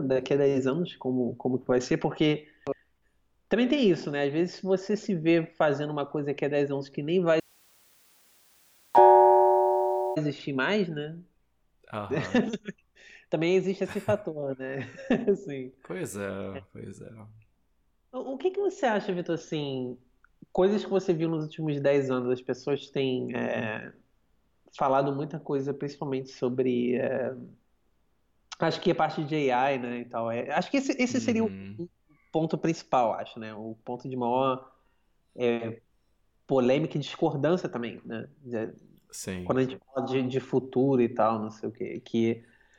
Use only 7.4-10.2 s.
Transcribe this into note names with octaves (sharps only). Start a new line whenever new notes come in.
F#4 D5 F#5 G#5 A#5